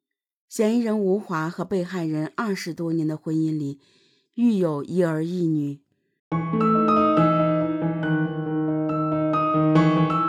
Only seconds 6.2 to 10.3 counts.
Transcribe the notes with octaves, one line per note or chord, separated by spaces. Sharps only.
E3 C#6
A3
E6
D#4
D#6
D#4
E3 E6
D#4
D#4
E3
D#3 F#6
D#3
D#3
D#4
D#3 E6
D#4
D#4 D#6
D#3
E3 C#6
E3
E6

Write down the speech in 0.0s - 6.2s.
嫌疑人吴华和被害人二十多年的婚姻里，育有一儿一女。